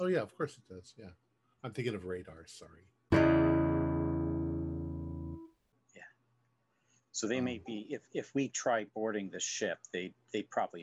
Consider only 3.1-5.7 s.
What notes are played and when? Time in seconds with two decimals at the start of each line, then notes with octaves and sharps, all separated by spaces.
3.12 E2 C#3 E4 D5 D#5